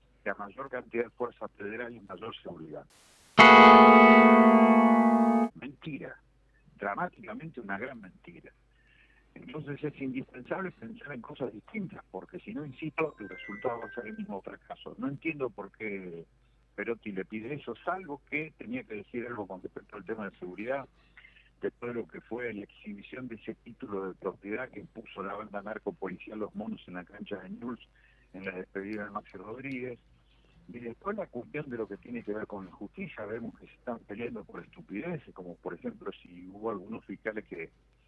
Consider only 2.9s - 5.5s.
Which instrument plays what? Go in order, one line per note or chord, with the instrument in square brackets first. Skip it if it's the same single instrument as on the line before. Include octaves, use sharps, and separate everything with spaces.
[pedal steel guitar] A3 A#3 F#4 G#4 B4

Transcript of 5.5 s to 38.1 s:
Mentira, dramáticamente una gran mentira. Entonces es indispensable pensar en cosas distintas, porque si no, insisto, el resultado va a ser el mismo fracaso. No entiendo por qué Perotti le pide eso, salvo que tenía que decir algo con respecto al tema de seguridad, después de lo que fue la exhibición de ese título de propiedad que puso la banda narco policial Los Monos en la cancha de News en la despedida de Maxi Rodríguez. Y después la cuestión de lo que tiene que ver con la justicia, vemos que se están peleando por estupideces, como por ejemplo si hubo algunos fiscales que